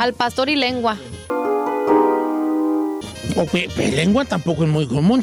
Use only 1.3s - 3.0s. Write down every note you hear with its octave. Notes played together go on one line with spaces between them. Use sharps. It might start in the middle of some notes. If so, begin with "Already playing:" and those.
Already playing: B3 D4 F4
G#4
B4
G#3 B3 D#4 G4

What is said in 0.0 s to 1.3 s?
Al pastor y lengua.